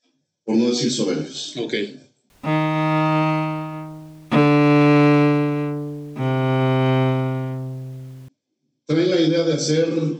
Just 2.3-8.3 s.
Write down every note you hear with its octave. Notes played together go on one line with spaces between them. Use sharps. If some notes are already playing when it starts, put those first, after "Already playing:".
D#3
D3
C3